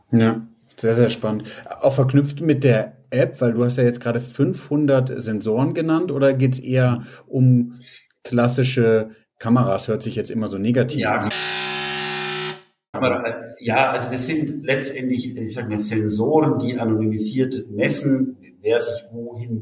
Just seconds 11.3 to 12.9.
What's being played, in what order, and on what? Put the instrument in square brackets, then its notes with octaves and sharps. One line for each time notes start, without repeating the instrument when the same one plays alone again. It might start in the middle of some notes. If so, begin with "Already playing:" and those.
[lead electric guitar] F#4 D5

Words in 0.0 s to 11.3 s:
ja. Sehr, sehr spannend. Auch verknüpft mit der App, weil du hast ja jetzt gerade 500 Sensoren genannt, oder geht es eher um klassische Kameras? Hört sich jetzt immer so negativ ja, an.